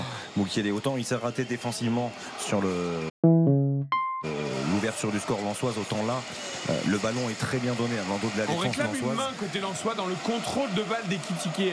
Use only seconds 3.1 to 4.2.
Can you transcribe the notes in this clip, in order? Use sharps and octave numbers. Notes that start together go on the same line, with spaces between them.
E3
C#3
C6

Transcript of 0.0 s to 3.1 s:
hein. Moukielé, autant il s'est raté défensivement sur